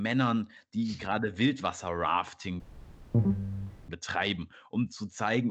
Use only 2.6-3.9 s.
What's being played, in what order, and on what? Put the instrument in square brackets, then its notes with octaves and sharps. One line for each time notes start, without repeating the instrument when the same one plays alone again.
[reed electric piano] A#2
G#2
G3
G2